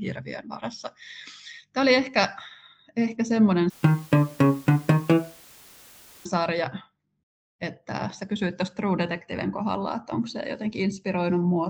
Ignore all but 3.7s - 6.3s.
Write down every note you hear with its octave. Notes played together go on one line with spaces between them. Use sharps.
D#3
D3
C#3
D3
D#3
E3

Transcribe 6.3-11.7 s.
sarja, että sä kysyit tuosta True Detectiven kohdalla, että onko se jotenkin inspiroinut mua